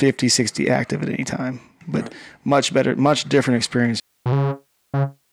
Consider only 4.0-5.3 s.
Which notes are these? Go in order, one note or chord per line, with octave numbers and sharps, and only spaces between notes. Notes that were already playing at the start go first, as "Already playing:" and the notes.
B2
C#3
C#3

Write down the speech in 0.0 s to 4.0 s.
50, 60 active at any time. But much better, much different experience.